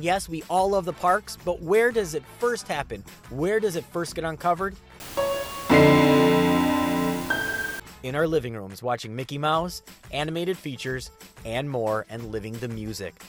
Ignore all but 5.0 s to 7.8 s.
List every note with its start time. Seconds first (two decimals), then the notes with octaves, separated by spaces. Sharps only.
5.17 C#5
5.70 F2 D3 D#4 C7
7.30 G6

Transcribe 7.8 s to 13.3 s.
In our living rooms watching Mickey Mouse, animated features, and more, and living the music.